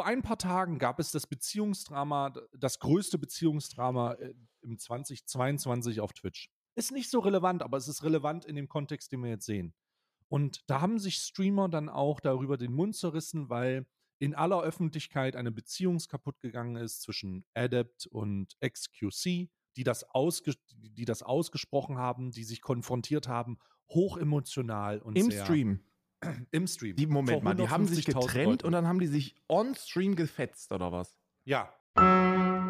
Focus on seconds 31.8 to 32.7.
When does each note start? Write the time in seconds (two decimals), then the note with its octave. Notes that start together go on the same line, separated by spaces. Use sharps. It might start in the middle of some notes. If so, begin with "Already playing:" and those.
31.98 F#3 E6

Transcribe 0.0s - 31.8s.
ein paar Tagen gab es das Beziehungsdrama, das größte Beziehungsdrama äh, im 2022 auf Twitch. Ist nicht so relevant, aber es ist relevant in dem Kontext, den wir jetzt sehen. Und da haben sich Streamer dann auch darüber den Mund zerrissen, weil in aller Öffentlichkeit eine Beziehung kaputt gegangen ist zwischen Adept und XQC, die das, ausge die das ausgesprochen haben, die sich konfrontiert haben, hochemotional und Im sehr, Stream. Im Stream. Die Moment mal, die haben sich getrennt Leute. und dann haben die sich on Stream gefetzt oder was? Ja,